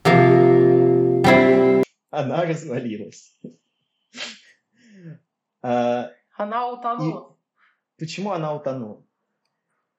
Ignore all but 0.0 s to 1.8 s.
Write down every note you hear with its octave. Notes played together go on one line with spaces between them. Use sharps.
C3 F3 A#3
G3 C4 E4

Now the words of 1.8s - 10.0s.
она развалилась? А, Она утонула. Почему она утонула?